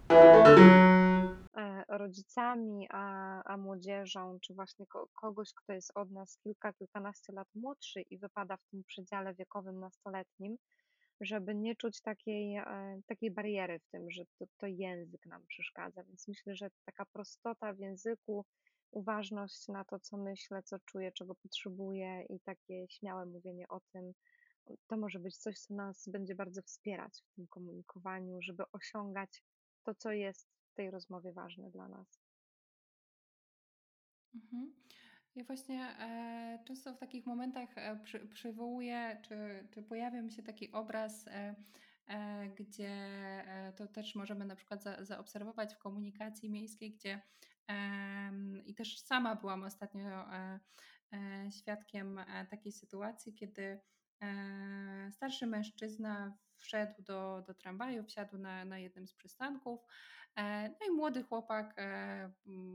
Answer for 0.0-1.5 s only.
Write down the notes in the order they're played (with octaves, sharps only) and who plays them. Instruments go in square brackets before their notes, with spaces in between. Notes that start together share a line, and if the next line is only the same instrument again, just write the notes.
[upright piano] E3
E3
A3
D3
F#3